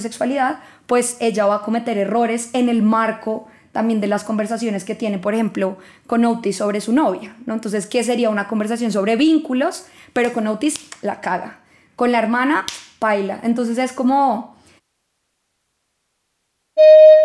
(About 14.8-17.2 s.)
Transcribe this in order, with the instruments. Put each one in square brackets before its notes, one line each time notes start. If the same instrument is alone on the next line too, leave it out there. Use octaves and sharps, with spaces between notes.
[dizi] D#5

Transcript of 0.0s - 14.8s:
sexualidad, pues ella va a cometer errores en el marco también de las conversaciones que tiene, por ejemplo, con Otis sobre su novia, ¿no? Entonces, ¿qué sería una conversación sobre vínculos? Pero con Otis la caga. Con la hermana, paila. Entonces es como